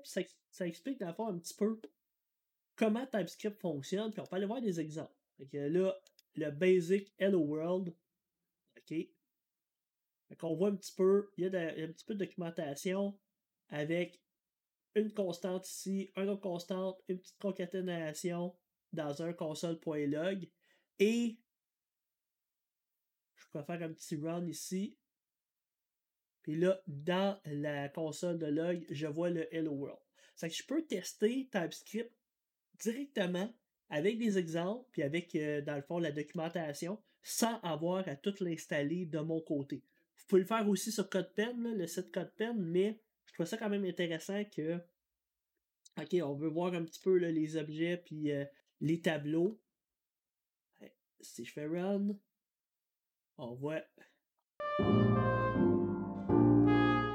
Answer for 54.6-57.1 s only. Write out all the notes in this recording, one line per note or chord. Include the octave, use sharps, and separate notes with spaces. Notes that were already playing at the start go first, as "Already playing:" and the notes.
Already playing: D5
A#1 G#2 G3
C5
G#1 G2 F3
A#1 A#2 G3 D4 G4
G#4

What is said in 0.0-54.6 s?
Ça, ça explique d'abord un petit peu comment TypeScript fonctionne, puis on peut aller voir des exemples. là, le basic Hello World. OK? on voit un petit peu, il y, a un petit peu de documentation avec une constante ici, une autre constante, une petite concaténation dans un console.log. Et je peux faire un petit run ici. Puis là, dans la console de log, je vois le Hello World. C'est que je peux tester TypeScript directement avec des exemples, puis avec, euh, dans le fond, la documentation, sans avoir à tout l'installer de mon côté. Vous pouvez le faire aussi sur CodePen, le site CodePen, mais je trouve ça quand même intéressant que, OK, on veut voir un petit peu les objets, puis euh, les tableaux. Si je fais run, on voit